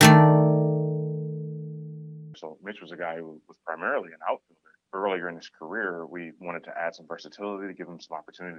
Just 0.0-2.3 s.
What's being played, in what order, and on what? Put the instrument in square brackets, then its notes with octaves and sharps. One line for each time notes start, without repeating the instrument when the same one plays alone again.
[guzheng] D#3 A3 D5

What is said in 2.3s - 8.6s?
So Mitch was a guy who was primarily an outfielder. Earlier in his career, we wanted to add some versatility to give him some opportunity